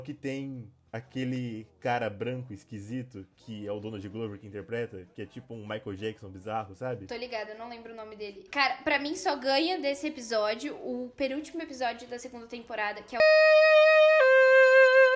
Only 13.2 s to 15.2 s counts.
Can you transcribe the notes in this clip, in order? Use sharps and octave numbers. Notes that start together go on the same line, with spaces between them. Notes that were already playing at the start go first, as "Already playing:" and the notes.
Already playing: D#5
C5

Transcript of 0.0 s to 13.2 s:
que tem aquele cara branco esquisito, que é o Donald Glover que interpreta, que é tipo um Michael Jackson bizarro, sabe? Tô ligada, eu não lembro o nome dele. Cara, pra mim só ganha desse episódio o penúltimo episódio da segunda temporada, que é